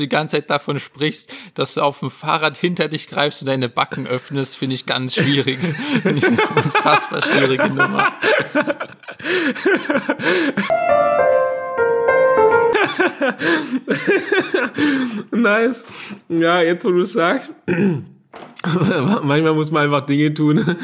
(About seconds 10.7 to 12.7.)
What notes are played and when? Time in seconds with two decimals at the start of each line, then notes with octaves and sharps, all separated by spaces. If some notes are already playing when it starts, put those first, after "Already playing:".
Already playing: E5 F5
10.89 D5
11.19 C5
11.78 A#4
12.08 C5
12.37 A4
12.51 A#4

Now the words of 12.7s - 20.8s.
nice. Ja, jetzt wo du sagst... Manchmal muss man einfach Dinge tun,